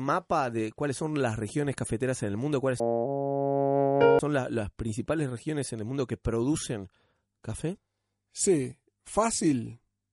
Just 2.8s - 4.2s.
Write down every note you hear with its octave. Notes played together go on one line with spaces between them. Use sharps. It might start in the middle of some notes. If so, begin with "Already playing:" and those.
Already playing: A#2
C#3
A#4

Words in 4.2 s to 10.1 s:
son la- las principales regiones en el mundo que producen café. Sí, fácil